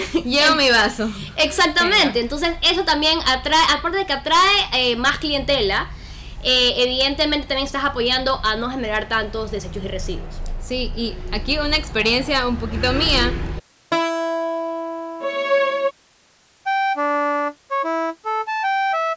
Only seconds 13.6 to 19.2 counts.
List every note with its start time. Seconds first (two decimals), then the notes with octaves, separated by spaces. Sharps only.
13.92 E4
15.23 C#5
16.66 G5
16.96 D4
17.71 C#5
17.84 E4
18.25 A4
18.47 A5
18.64 G5
18.93 E5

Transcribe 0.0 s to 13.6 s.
llevo mi vaso. Exactamente, entonces eso también atrae, aparte de que atrae eh, más clientela, eh, evidentemente también estás apoyando a no generar tantos desechos y residuos. Sí, y aquí una experiencia un poquito mía,